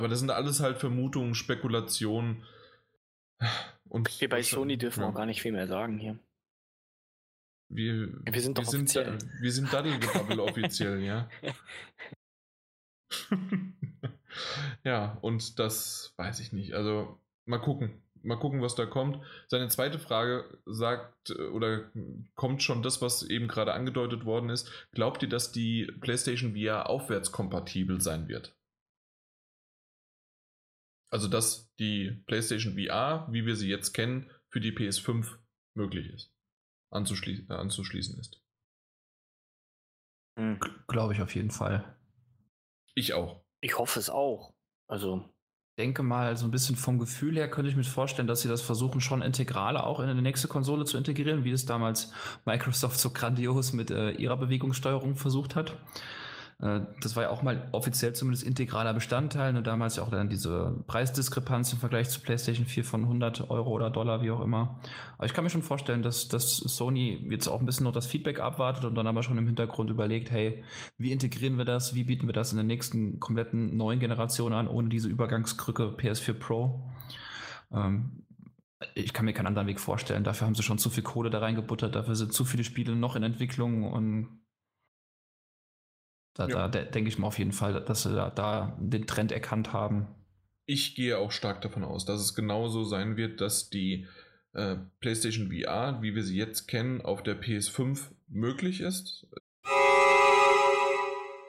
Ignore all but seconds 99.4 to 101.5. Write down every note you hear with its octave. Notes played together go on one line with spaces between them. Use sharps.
G4 G#4 C#5 B5 D#6 E6